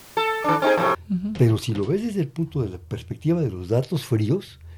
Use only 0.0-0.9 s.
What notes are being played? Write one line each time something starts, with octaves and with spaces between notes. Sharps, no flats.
A4
D#3 D4
C4 D#4 G#4
F2 A2 C3